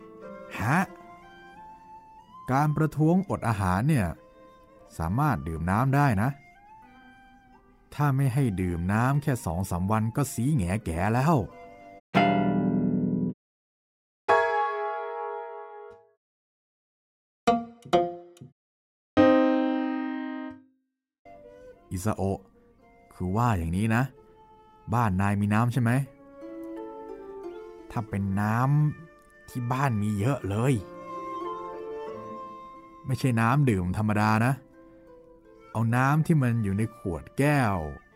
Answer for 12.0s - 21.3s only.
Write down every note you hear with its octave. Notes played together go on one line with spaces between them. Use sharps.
B1 E2 G3 D4 F5
G#4 A#4 E5 G#5 C#6 G#6
A#3
F3
C4 D#4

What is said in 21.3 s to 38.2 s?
อิซาโอะคือว่าอย่างนี้นะบ้านนายมีน้ำใช่ไหมถ้าเป็นน้ำที่บ้านมีเยอะเลยไม่ใช่น้ำดื่มธรรมดานะเอาน้ำที่มันอยู่ในขวดแก้ว